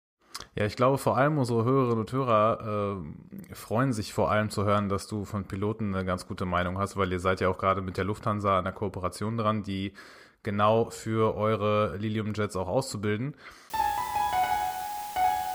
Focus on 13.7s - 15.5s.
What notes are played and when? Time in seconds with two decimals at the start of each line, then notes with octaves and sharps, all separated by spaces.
13.74 A5
13.80 G#5
13.98 B5
14.15 G#5
14.33 F#5
14.44 F#5
14.51 G#5
15.16 F#5
15.24 G#5